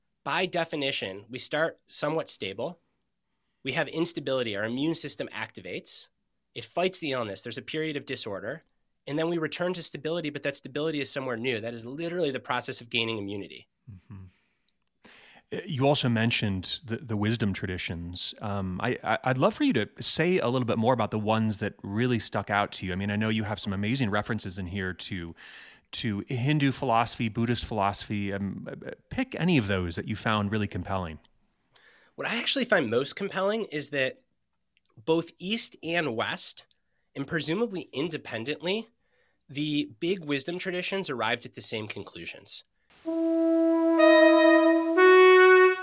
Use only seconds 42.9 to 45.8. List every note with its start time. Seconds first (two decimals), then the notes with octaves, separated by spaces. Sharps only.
43.07 E4
43.98 D#5
44.96 F#4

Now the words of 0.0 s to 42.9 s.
By definition, we start somewhat stable. We have instability. Our immune system activates. It fights the illness. There's a period of disorder and then we return to stability, but that stability is somewhere new. That is literally the process of gaining immunity. Mm-hmm. You also mentioned the, the wisdom traditions. Um, I, would love for you to say a little bit more about the ones that really stuck out to you. I mean, I know you have some amazing references in here to to Hindu philosophy, Buddhist philosophy. Um, pick any of those that you found really compelling. What I actually find most compelling is that both East and West, and presumably independently, the big wisdom traditions arrived at the same conclusions.